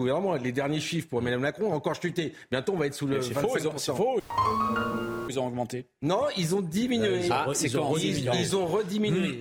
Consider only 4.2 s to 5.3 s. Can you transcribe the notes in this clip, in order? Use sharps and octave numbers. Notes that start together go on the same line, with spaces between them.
A#5
C6
A3 C#6
D#6
A#2
F6
F3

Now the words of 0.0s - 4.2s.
gouvernement. Les derniers chiffres pour Emmanuel Macron ont encore chuté. Bientôt, on va être sous le. C'est faux,